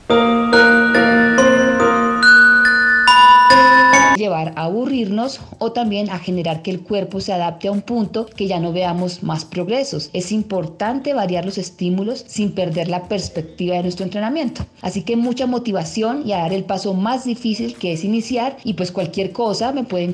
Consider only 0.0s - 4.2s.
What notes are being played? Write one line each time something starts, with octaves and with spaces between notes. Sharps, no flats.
A#3 A#4 D#6
A#3 A#4 F#6
A#3 A#4 A6
C4 C5 C6
A#3 A#4 D#6
F#6
A6
B5
C4 C5 A6
C#4 C#5 C#7